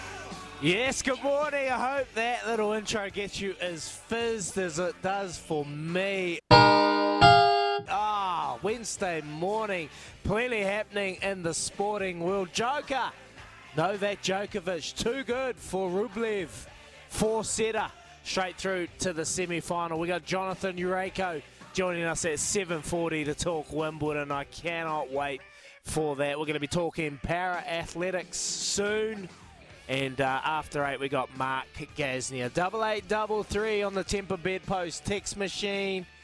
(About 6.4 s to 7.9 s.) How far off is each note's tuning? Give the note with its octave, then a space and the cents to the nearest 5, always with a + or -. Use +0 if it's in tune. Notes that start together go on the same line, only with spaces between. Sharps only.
G#3 -35 D#4 -45 A#4 +30
G#4 -40 F5 +0